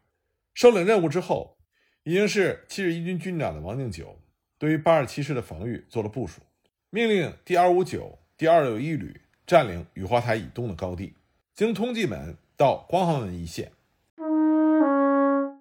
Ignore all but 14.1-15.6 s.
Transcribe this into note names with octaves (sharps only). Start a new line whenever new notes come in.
D#4
C#4